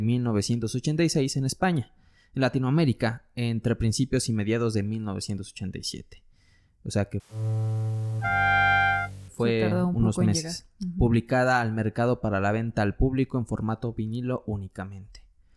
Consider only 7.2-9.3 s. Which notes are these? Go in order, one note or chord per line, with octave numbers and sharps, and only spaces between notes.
A2
G1 F5 G5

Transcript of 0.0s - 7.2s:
1986 en España, en Latinoamérica entre principios y mediados de 1987. O sea que